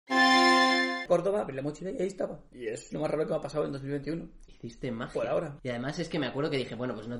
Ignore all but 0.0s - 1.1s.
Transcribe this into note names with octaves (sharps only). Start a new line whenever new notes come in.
C4 F4 A6 C7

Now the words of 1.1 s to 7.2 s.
Córdoba, abrí la mochila y ahí estaba. Y es lo más raro que me ha pasado en 2021. hiciste magia. Por ahora. Y además es que me acuerdo que dije, bueno, pues no